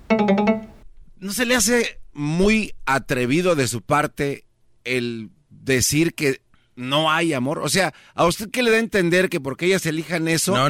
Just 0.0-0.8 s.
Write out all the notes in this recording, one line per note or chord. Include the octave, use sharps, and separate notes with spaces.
A3
G#3
G3
G#3
A3